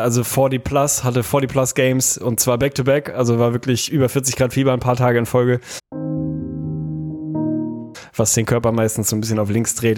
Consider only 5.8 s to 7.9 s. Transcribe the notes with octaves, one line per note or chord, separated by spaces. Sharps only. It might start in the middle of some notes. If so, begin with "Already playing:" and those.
D#3 C4
D#2
D#2
D#2
D#3
D#3
A#2 D#4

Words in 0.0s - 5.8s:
Also 40 plus, hatte 40 plus Games und zwar back to back. Also war wirklich über 40 Grad Fieber ein paar Tage in Folge,